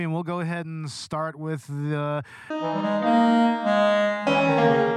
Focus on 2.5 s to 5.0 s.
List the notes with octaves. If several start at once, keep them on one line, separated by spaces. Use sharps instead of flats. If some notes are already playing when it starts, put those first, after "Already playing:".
Already playing: D#4
E3
G3
G#3
A#3 D#4
G#3
E3 C#4
D#3
D#3 A#3
C#3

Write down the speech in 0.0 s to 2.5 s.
and we'll go ahead and start with the